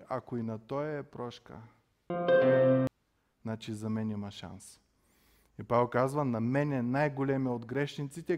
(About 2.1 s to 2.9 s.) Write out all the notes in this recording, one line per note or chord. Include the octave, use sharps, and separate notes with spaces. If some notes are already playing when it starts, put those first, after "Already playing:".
Already playing: F3
C5
C3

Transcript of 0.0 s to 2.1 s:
ако и на Той е прошка,